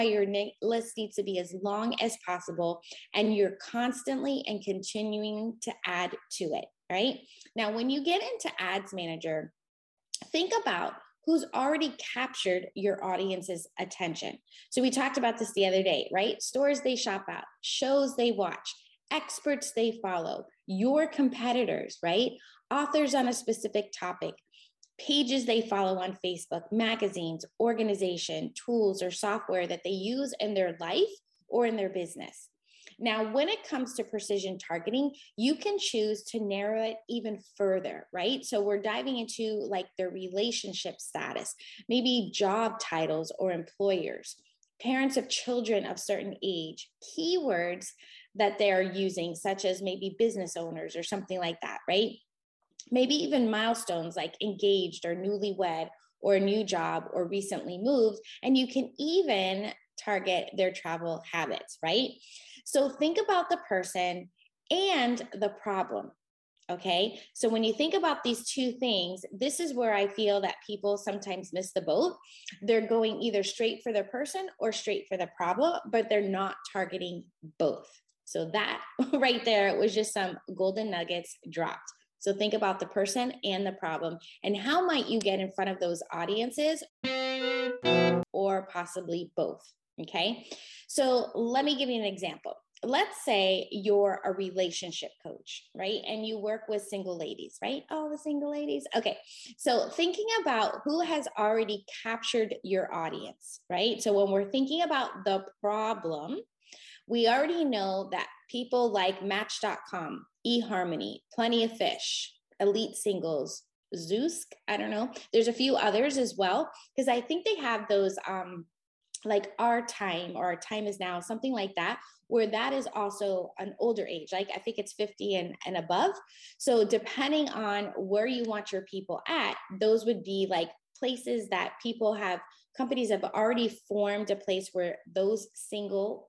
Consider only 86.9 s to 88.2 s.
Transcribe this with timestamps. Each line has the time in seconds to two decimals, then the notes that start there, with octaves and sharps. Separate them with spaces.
87.04 C4
87.40 B4
87.85 B2 F3 E4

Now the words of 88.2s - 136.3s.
or possibly both. Okay. So let me give you an example. Let's say you're a relationship coach, right? And you work with single ladies, right? All the single ladies. Okay. So thinking about who has already captured your audience, right? So when we're thinking about the problem, we already know that people like Match.com, eHarmony, Plenty of Fish, Elite Singles, Zoosk, I don't know. There's a few others as well, because I think they have those um, like our time or our time is now something like that where that is also an older age like i think it's 50 and, and above. So depending on where you want your people at those would be like places that people have companies have already formed a place where those single